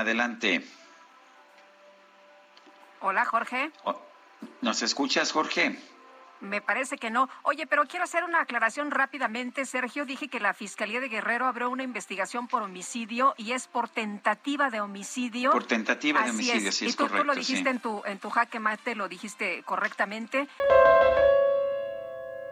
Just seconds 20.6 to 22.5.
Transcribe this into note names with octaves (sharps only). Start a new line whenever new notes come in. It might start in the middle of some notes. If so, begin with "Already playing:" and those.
Already playing: C#5
C5 E5
C5 E5
C5 E5
C#5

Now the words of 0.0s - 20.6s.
Adelante. Hola, Jorge. ¿Nos escuchas, Jorge? Me parece que no. Oye, pero quiero hacer una aclaración rápidamente, Sergio. Dije que la Fiscalía de Guerrero abrió una investigación por homicidio y es por tentativa de homicidio. Por tentativa de homicidio, sí es y tú, correcto. tú lo dijiste sí. en tu en tu jaque mate, lo dijiste correctamente.